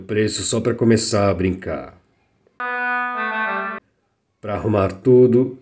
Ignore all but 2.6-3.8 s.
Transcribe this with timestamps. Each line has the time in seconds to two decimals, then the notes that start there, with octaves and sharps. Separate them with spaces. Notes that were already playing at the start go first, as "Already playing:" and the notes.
Already playing: B3
3.16 A3
3.32 A3
3.46 G3